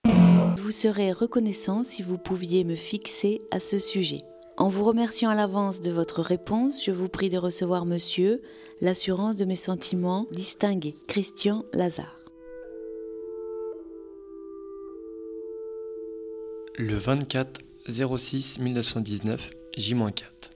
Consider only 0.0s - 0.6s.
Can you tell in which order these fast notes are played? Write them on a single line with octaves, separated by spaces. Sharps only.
A#3 A3 F3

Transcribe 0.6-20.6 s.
vous serais reconnaissant si vous pouviez me fixer à ce sujet. En vous remerciant à l'avance de votre réponse, je vous prie de recevoir Monsieur l'assurance de mes sentiments distingués. Christian Lazare. Le 24 06 1919, J-4.